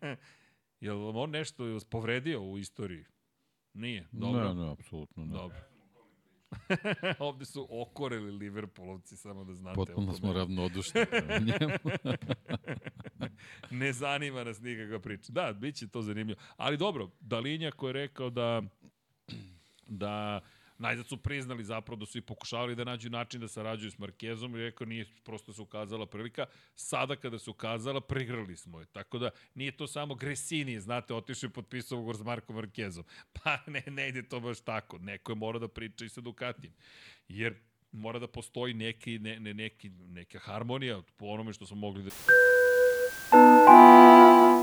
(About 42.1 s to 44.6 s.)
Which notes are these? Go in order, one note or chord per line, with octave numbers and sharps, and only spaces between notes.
B4 G6
B3 D#4 B4 A5
B3 E4 F4 G5 G#5 C6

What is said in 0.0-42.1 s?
Jel on nešto vas povredio u istoriji? Nije, dobro. Ne, ne, apsolutno ne. Dobro. Ovde su okoreli Liverpoolovci, samo da znate. Potpuno smo ravnodušni njemu. ne zanima nas nikakva priča. Da, bit će to zanimljivo. Ali dobro, Dalinja koji je rekao da da najzad su priznali zapravo da su i pokušavali da nađu način da sarađuju s Markezom i rekao nije prosto se ukazala prilika. Sada kada se ukazala, prigrali smo je. Tako da nije to samo Gresini, znate, otišao i potpisao ugovor s Markom Markezom. Pa ne, ne ide to baš tako. Neko je mora da priča i sa Ducatijem. Jer mora da postoji neki, ne, ne, neki, neka harmonija po onome što smo mogli da